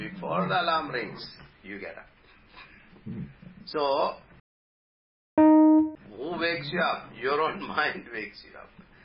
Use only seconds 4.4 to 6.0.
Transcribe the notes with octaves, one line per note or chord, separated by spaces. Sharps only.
D#4